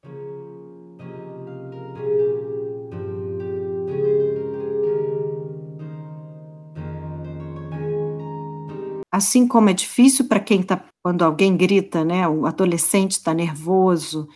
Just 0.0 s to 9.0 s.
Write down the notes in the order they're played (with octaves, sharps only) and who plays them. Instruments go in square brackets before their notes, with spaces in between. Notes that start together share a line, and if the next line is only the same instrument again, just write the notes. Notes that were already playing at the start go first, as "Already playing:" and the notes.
[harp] C#3 F3 A#3 C#4 C#5
C3 F3 A#3 C#4 D#5
F5
A#4
A#2 G3 C#4 G#4
G4
G2 F3 C4
G4
C#3 G#3 C#4 G#4
C5
C5
A#4
G4
G#4
D#3 G3 C#4 A#4
D#3 A#3 D#4 C5
F2 D#3 A#3 C#4 C5
C5
C#5
C#5
D#3 G#3 C#4 G#5
A#5
D#3 G3 C4 D#4